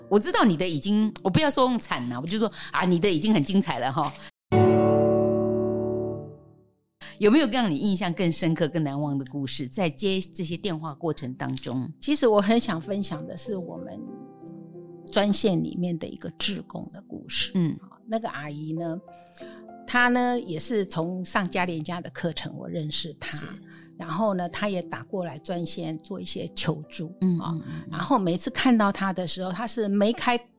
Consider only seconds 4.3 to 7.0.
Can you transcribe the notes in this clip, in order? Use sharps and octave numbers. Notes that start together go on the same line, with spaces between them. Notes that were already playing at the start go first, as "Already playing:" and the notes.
D2 A2 D3 F#3 F#4 F#5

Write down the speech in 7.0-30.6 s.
有没有让你印象更深刻、更难忘的故事？在接这些电话过程当中，其实我很想分享的是我们专线里面的一个志工的故事。嗯，那个阿姨呢？他呢也是从上嘉莲家的课程，我认识他，然后呢，他也打过来专线做一些求助，嗯啊，然后每次看到他的时候，他是没开